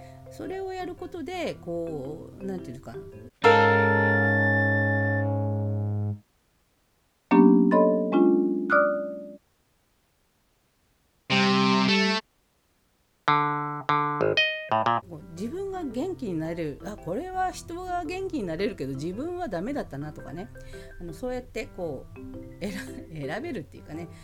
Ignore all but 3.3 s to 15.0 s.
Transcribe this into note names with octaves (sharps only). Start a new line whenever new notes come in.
G#2 C#4 D#4 A4 A#4 F5 A6
F#3 A#3 B3 C#4 D4 G4
A4 C#5 D#5 B5 C6 A6
G#3 C#4 D4 F4
D5 D6 D#6 F6 F#6
C3 G3
A3
D3
D3
G#1
D#5
A2
A#2